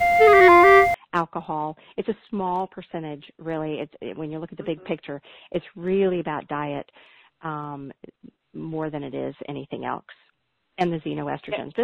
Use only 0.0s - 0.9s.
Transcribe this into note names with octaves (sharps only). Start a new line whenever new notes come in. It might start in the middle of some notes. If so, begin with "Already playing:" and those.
Already playing: F5
A4
G#4
G4
F#4
F4
G4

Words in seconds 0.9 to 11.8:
alcohol. It's a small percentage really. It's when you look at the big mm-hmm. picture it's really about diet um, more than it is anything else and the xenoestrogens. But